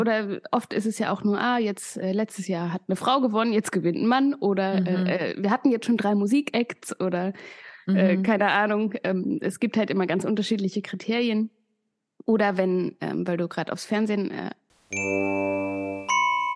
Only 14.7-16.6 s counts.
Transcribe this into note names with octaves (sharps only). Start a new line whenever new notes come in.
G2 D7 E7
B5 C6 C#7